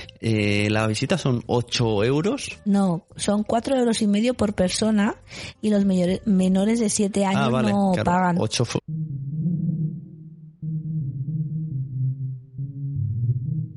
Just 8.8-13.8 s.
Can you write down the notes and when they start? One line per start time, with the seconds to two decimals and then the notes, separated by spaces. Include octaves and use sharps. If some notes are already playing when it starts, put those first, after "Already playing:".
8.88 D#3
9.10 C#3
9.32 D#3
9.42 F3
9.51 D#3
9.60 F3
9.70 D#3
10.62 D#3
10.84 D#3
11.01 C3
11.07 C#3
11.27 D#3
11.50 D#3
11.71 C3
11.93 C3
12.58 C#3
12.96 G#2
13.10 A#2
13.24 C3
13.45 D#3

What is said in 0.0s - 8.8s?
Eh, la visita son 8 euros. no, son cuatro euros y medio por persona y los menores de siete años ah, vale, no claro, pagan. 8